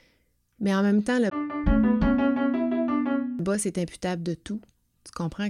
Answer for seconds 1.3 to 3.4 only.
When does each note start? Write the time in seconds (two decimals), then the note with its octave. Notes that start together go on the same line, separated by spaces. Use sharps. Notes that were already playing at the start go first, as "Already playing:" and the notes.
1.31 D4
1.50 D4
1.66 A3 C#4
1.83 B3
2.01 B3 C#4
2.18 C#4
2.36 C#4
2.54 E4
2.71 E4
2.88 D4
3.06 C#4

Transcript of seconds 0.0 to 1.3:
Mais en même temps, le